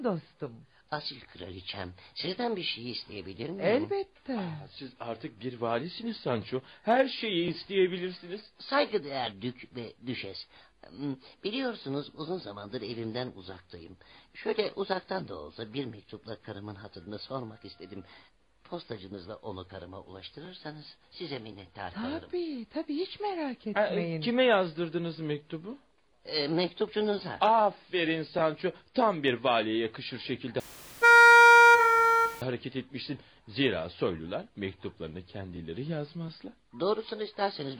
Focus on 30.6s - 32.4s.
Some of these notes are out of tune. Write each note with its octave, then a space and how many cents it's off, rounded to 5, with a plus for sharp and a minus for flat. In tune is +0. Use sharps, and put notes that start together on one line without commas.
A#4 +20
A#4 -30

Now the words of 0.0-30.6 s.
dostum. Asil kraliçem sizden bir şey isteyebilir miyim? Elbette. Siz artık bir valisiniz Sancho. Her şeyi isteyebilirsiniz. Saygıdeğer dük ve düşes. Hmm, Biliyorsunuz uzun zamandır evimden uzaktayım. Şöyle uzaktan da olsa bir mektupla karımın hatırını sormak istedim. Postacınızla onu karıma ulaştırırsanız size minnettar kalırım. Tabii tabii hiç merak etmeyin. kime yazdırdınız mektubu? E, mektupçunuza. Aferin Sancho. Tam bir valiye yakışır şekilde